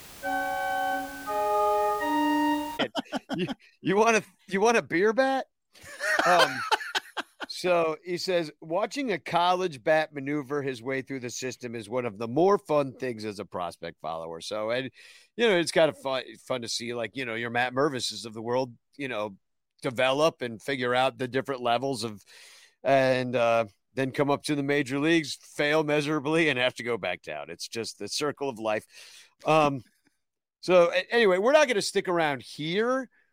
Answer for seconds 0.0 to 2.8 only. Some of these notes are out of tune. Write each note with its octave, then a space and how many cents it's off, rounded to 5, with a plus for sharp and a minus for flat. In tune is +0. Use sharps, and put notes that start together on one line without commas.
C#4 +0 G5 -45
G#4 +15 D#5 -20
D4 +20 A#5 +0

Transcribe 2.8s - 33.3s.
it. You, you want a you want a beer bat? Um, so he says watching a college bat maneuver his way through the system is one of the more fun things as a prospect follower. So and you know it's kind of fun fun to see like you know your Matt Mervises of the world you know develop and figure out the different levels of and uh, then come up to the major leagues, fail miserably, and have to go back down. It's just the circle of life. Um, so anyway, we're not going to stick around here